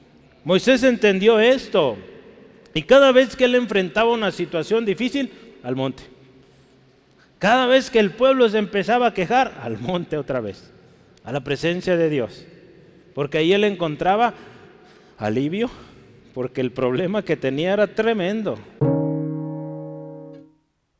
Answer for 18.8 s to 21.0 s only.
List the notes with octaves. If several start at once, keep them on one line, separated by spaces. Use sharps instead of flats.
D#3 C#4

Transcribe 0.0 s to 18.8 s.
Moisés entendió esto, y cada vez que él enfrentaba una situación difícil, al monte. Cada vez que el pueblo se empezaba a quejar, al monte otra vez, a la presencia de Dios. Porque ahí él encontraba alivio, porque el problema que tenía era tremendo.